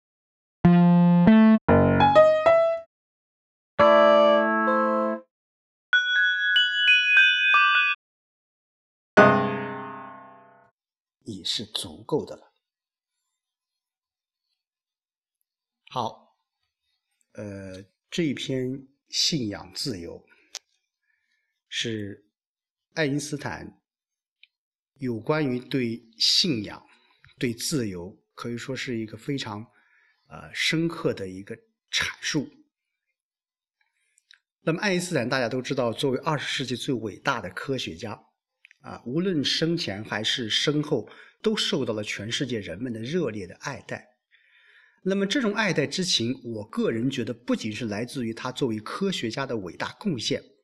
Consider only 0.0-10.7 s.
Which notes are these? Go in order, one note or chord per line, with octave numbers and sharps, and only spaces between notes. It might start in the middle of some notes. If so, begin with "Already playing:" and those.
F3
A3
F#1
G#5
D#5
E5
A3 E4 D5
C5
F#6
G#6
F#7
D#7
G6
D6
F#6
G2 C3 G#3 D#5 F#6